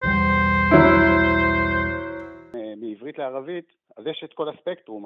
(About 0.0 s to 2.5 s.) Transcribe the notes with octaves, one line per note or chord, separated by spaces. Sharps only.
B1 E2 G3 C5
F#3 E4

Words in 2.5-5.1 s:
uh, מעברית לערבית, אז יש את כל הספקטרום,